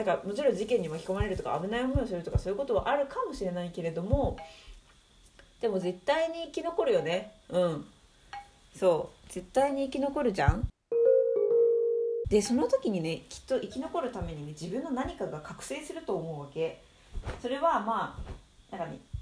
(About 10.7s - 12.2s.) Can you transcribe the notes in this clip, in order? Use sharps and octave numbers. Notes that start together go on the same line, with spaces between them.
A#4
C5
G#4
A#4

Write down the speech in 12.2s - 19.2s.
でその時にねきっと生き残るためにね自分の何かが覚醒すると思うわけ。それはまあなんかね